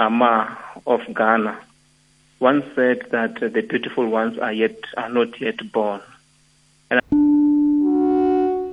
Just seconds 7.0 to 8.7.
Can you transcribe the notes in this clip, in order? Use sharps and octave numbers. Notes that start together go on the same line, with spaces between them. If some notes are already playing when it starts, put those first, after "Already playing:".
D4
F#4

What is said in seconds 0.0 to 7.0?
Armah of Ghana once said that uh, the beautiful ones are yet are not yet born, and